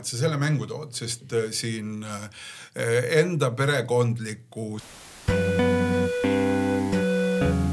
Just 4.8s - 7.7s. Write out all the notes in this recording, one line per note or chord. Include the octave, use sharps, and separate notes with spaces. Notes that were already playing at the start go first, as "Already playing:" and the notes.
F#2 F3 G3 B4
B3
G2 C4
F#3 B4
E2 C#3